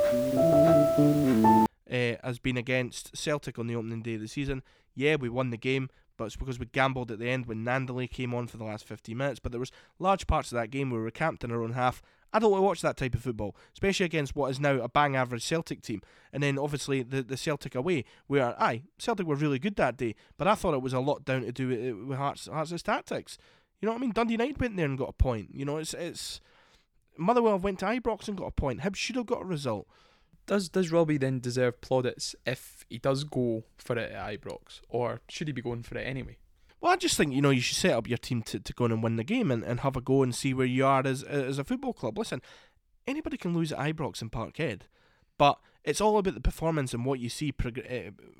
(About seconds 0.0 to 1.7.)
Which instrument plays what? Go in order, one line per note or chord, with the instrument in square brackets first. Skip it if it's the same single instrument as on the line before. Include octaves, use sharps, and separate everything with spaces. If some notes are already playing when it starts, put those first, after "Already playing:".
Already playing: [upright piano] D5
[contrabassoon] B2
C3
C3
[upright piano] E5
[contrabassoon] E3
[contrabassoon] D3 [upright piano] E5
[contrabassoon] E3 [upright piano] E5
[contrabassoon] D3
D3
D3
C3
A2
[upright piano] A5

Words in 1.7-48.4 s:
uh, has been against Celtic on the opening day of the season. Yeah, we won the game, but it's because we gambled at the end when Gnanduillet came on for the last 15 minutes. But there was large parts of that game where we were camped in our own half. I don't want to watch that type of football, especially against what is now a bang average Celtic team. And then obviously the, the Celtic away, where aye, Celtic were really good that day, but I thought it was a lot down to do with, with Hearts Hearts' tactics. You know what I mean? Dundee United went there and got a point. You know, it's it's Motherwell went to Ibrox and got a point. Hibs should have got a result. Does does Robbie then deserve plaudits if he does go for it at Ibrox, or should he be going for it anyway? Well, I just think you know you should set up your team to, to go in and win the game and, and have a go and see where you are as as a football club. Listen, anybody can lose at Ibrox and Parkhead, but it's all about the performance and what you see prog- uh,